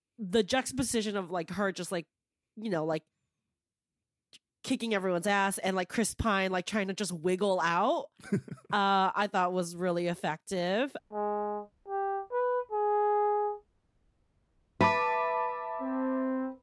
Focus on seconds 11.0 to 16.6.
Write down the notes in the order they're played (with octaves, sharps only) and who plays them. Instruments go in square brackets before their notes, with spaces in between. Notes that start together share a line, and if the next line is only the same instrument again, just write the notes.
[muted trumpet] G#3
G4
B4
G#4
[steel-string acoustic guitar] B4 [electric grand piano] E5 A5 D6
[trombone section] C4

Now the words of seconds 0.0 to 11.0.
the juxtaposition of like her just like you know like kicking everyone's ass and like Chris Pine like trying to just wiggle out uh I thought was really effective.